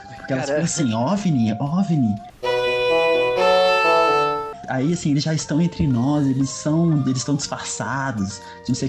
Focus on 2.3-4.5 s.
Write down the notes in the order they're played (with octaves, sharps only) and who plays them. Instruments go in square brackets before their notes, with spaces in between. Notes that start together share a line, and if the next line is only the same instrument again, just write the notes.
[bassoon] B2 [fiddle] B4
[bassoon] B2
E3
B2
[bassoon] F#3 [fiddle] A4
[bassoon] E3
D3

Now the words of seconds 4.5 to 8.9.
Aí, assim, eles já estão entre nós, eles são, eles estão disfarçados, de não sei